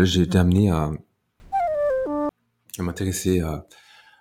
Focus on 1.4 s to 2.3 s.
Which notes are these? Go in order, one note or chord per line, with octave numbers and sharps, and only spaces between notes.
G5
F5
D#5
D5
C5
D4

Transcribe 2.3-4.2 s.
m'intéresser